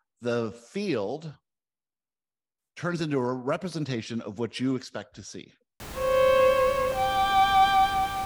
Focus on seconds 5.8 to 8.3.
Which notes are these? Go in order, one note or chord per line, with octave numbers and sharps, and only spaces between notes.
C5 C#5
G5 D6